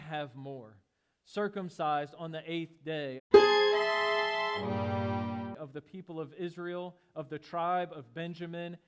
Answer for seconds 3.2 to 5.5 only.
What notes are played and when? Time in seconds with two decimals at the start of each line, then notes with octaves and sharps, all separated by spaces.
3.34 G#4 C5 A5 G#6
3.78 E5 A5 C6
4.62 G2 A#2 G3